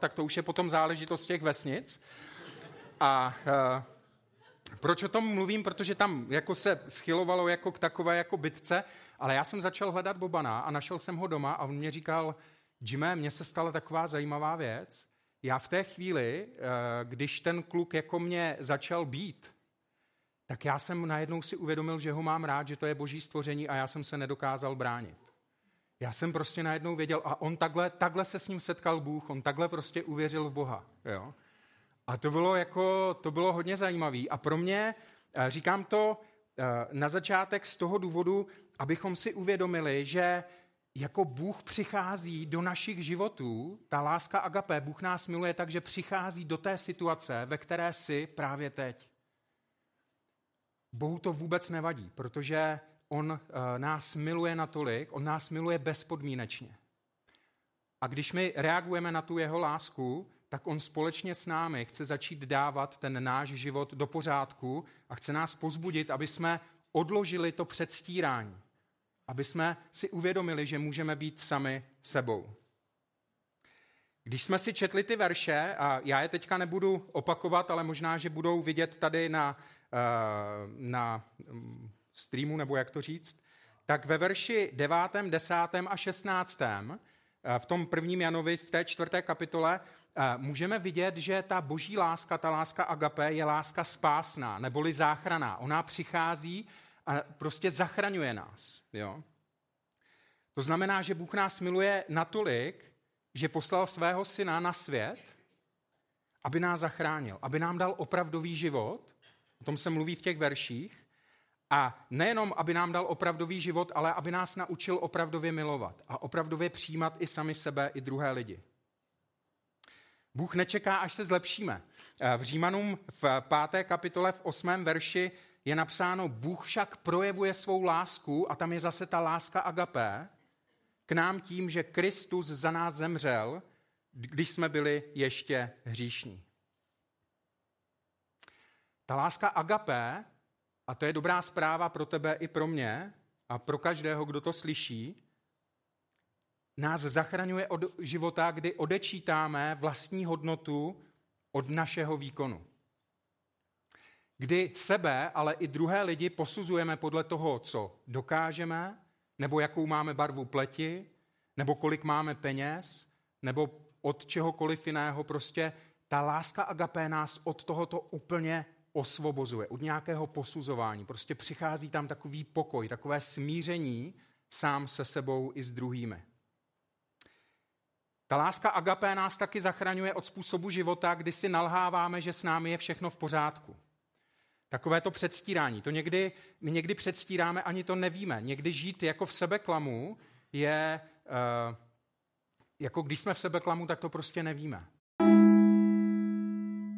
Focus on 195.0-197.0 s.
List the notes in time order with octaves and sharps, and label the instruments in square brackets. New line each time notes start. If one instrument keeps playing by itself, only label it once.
[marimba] G#3 [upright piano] E4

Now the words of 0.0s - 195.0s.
tak to už je potom záležitost těch vesnic. A uh, proč o tom mluvím? Protože tam jako se schylovalo jako k takové jako bitce, ale já jsem začal hledat Bobana a našel jsem ho doma a on mě říkal, Jimé, mně se stala taková zajímavá věc. Já v té chvíli, když ten kluk jako mě začal být, tak já jsem najednou si uvědomil, že ho mám rád, že to je boží stvoření a já jsem se nedokázal bránit. Já jsem prostě najednou věděl a on takhle, takhle se s ním setkal Bůh, on takhle prostě uvěřil v Boha. Jo? A to bylo, jako, to bylo hodně zajímavé. A pro mě, eh, říkám to eh, na začátek z toho důvodu, abychom si uvědomili, že jako Bůh přichází do našich životů, ta láska agapé, Bůh nás miluje tak, že přichází do té situace, ve které jsi právě teď. Bohu to vůbec nevadí, protože on uh, nás miluje natolik, on nás miluje bezpodmínečně. A když my reagujeme na tu jeho lásku, tak on společně s námi chce začít dávat ten náš život do pořádku a chce nás pozbudit, aby jsme odložili to předstírání. Aby jsme si uvědomili, že můžeme být sami sebou. Když jsme si četli ty verše, a já je teďka nebudu opakovat, ale možná, že budou vidět tady na Eh, na mm, streamu, nebo jak to říct, tak ve verši 9., 10. a 16. Eh, v tom prvním Janovi, v té čtvrté kapitole, eh, můžeme vidět, že ta boží láska, ta láska agape, je láska spásná, neboli záchraná. Ona přichází a prostě zachraňuje nás. Jo? To znamená, že Bůh nás miluje natolik, že poslal svého syna na svět, aby nás zachránil, aby nám dal opravdový život O tom se mluví v těch verších. A nejenom, aby nám dal opravdový život, ale aby nás naučil opravdově milovat a opravdově přijímat i sami sebe, i druhé lidi. Bůh nečeká, až se zlepšíme. V Římanům v páté kapitole v osmém verši je napsáno, Bůh však projevuje svou lásku, a tam je zase ta láska agapé, k nám tím, že Kristus za nás zemřel, když jsme byli ještě hříšní. Ta láska agapé, a to je dobrá zpráva pro tebe i pro mě a pro každého, kdo to slyší, nás zachraňuje od života, kdy odečítáme vlastní hodnotu od našeho výkonu. Kdy sebe, ale i druhé lidi posuzujeme podle toho, co dokážeme, nebo jakou máme barvu pleti, nebo kolik máme peněz, nebo od čehokoliv jiného. Prostě ta láska agapé nás od tohoto úplně osvobozuje, od nějakého posuzování. Prostě přichází tam takový pokoj, takové smíření sám se sebou i s druhými. Ta láska agapé nás taky zachraňuje od způsobu života, kdy si nalháváme, že s námi je všechno v pořádku. Takové to předstírání. To někdy, my někdy předstíráme, ani to nevíme. Někdy žít jako v sebeklamu je, uh, jako když jsme v sebeklamu, tak to prostě nevíme.